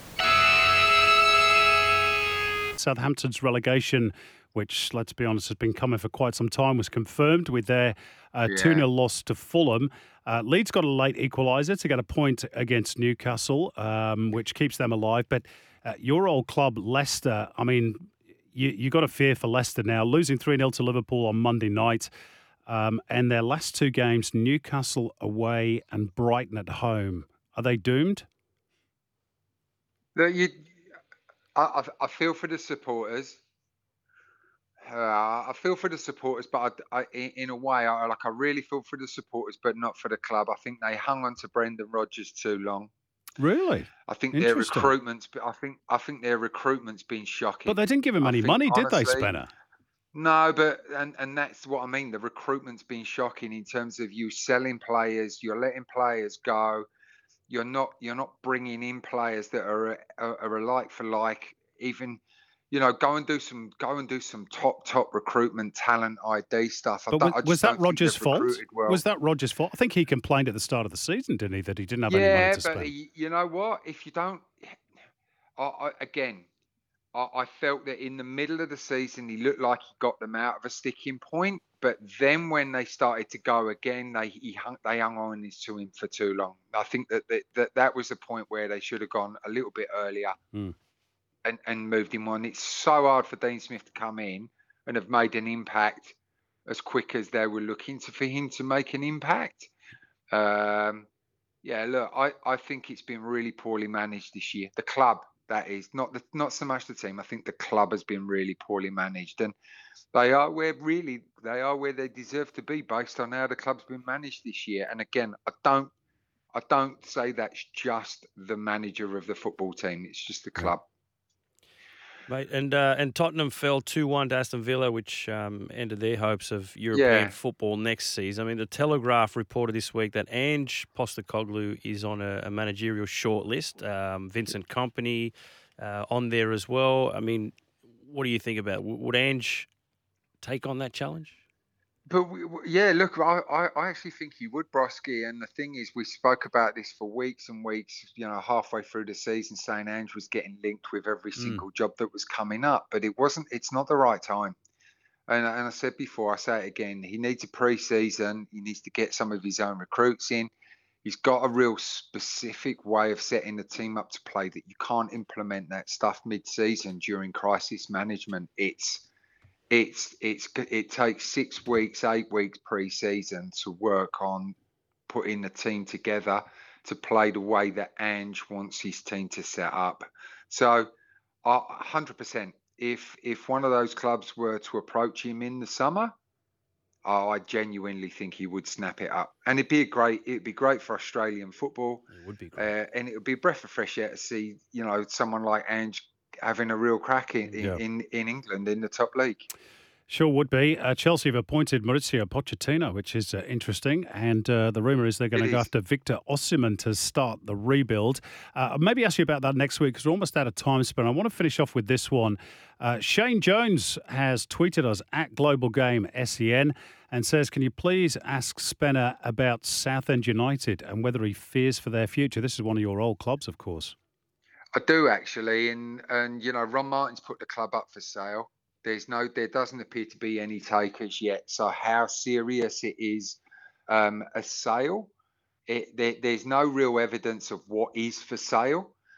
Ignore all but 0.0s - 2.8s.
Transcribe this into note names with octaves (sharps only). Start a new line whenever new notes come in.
G#4 E5 F#5 E6 C#7 E7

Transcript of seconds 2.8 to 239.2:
Southampton's relegation, which, let's be honest, has been coming for quite some time, was confirmed with their uh, 2 0 loss to Fulham. Uh, Leeds got a late equaliser to get a point against Newcastle, um, which keeps them alive. But uh, your old club, Leicester, I mean, you, you got to fear for Leicester now, losing 3 0 to Liverpool on Monday night. Um, and their last two games, Newcastle away and Brighton at home. Are they doomed? No, you, I, I feel for the supporters. Uh, I feel for the supporters, but I, I, in a way, I like I really feel for the supporters, but not for the club. I think they hung on to Brendan Rodgers too long. Really? I think their recruitment's. I think I think their recruitment's been shocking. But they didn't give him any money, honestly, did they, Spenner? No, but and and that's what I mean. The recruitment's been shocking in terms of you selling players, you're letting players go, you're not you're not bringing in players that are are, are like for like. Even you know, go and do some go and do some top top recruitment talent ID stuff. But was, was that Rodgers' fault? Well. Was that Rodgers' fault? I think he complained at the start of the season, didn't he, that he didn't have yeah, any money to spend. Yeah, but you know what? If you don't, I, I, again, I, felt that in the middle of the season he looked like he got them out of a sticking point. But then when they started to go again, they he hung, they hung on to him for too long. I think that that, that, that was the point where they should have gone a little bit earlier mm. And, and moved him on. It's so hard for Dean Smith to come in and have made an impact as quick as they were looking to, for him to make an impact. Um, yeah, look, I, I think it's been really poorly managed this year. The club that is not the, not so much the team. I think the club has been really poorly managed, and they are where really they are where they deserve to be based on how the club's been managed this year. And again, I don't I don't say that's just the manager of the football team. It's just the club. Mate, and uh, and Tottenham fell two one to Aston Villa, which um, ended their hopes of European yeah. football next season. I mean, the Telegraph reported this week that Ange Postecoglou is on a, a managerial shortlist. Um, Vincent Kompany uh, on there as well. I mean, what do you think about? Would Ange take on that challenge? But we, yeah, look, I, I, I actually think he would, Broski. And the thing is, we spoke about this for weeks and weeks, you know, halfway through the season, saying Ange was getting linked with every mm. single mm. job that was coming up. But it wasn't, it's not the right time. And, and I said before, I say it again, he needs a pre season. He needs to get some of his own recruits in. He's got a real specific way of setting the team up to play that you can't implement that stuff mid season during crisis management. It's, it's it's it takes six weeks, eight weeks pre-season to work on putting the team together to play the way that Ange wants his team to set up. So, hundred percent. If if one of those clubs were to approach him in the summer, oh, I genuinely think he would snap it up, and it'd be a great. It'd be great for Australian football. It would be great, uh, and it would be a breath of fresh air to see you know someone like Ange having a real crack in, in, yeah. in, in, England in the top league. Sure would be. Uh, Chelsea have appointed Maurizio Pochettino, which is uh, interesting. And uh, the rumour is they're going to go after Victor Osimhen to start the rebuild. Uh, maybe ask you about that next week because we're almost out of time, But I want to finish off with this one. Uh, Shane Jones has tweeted us at Global Game SEN and says, Can you please ask Spenner about Southend United and whether he fears for their future? This is one of your old clubs, of course. I do actually, and and you know, Ron Martin's put the club up for sale. There's no, there doesn't appear to be any takers yet. So how serious it is um, a sale? It, there, there's no real evidence of what is for sale.